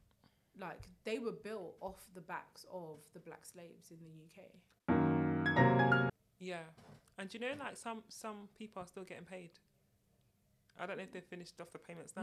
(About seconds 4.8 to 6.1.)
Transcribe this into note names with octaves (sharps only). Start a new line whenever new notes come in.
F#2 D#3 A#3
G#6
C3 F#3 A#3 A#5 A#6
G#5 G#6
F6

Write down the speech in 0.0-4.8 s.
like they were built off the backs of the black slaves in the UK.